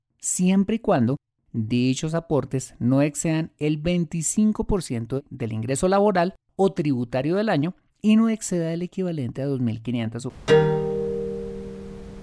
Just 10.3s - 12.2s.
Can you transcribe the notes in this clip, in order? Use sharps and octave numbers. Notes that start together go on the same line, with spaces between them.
D#3 G3 D#4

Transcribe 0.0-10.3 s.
siempre y cuando dichos aportes no excedan el 25% del ingreso laboral o tributario del año y no exceda el equivalente a 2.500